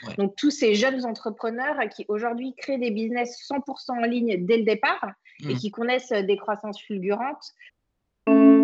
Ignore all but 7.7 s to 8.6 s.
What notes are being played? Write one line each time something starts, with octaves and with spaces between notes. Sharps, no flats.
A3 C#4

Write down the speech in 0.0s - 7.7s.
Donc tous ces jeunes entrepreneurs qui aujourd'hui créent des business 100% en ligne dès le départ et mmh. qui connaissent des croissances fulgurantes.